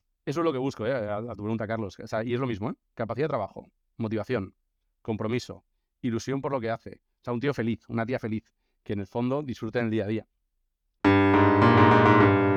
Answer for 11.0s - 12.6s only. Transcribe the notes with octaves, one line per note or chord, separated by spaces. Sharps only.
G2
G#2
A#2
G#2
G#2
G#2
G2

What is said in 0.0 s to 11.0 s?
eso es lo que busco, ¿eh? a, tu pregunta, Carlos. y es lo mismo, ¿eh? Capacidad de trabajo, motivación, compromiso, ilusión por lo que hace. O sea, un tío feliz, una tía feliz, que en el fondo disfrute en el día a día.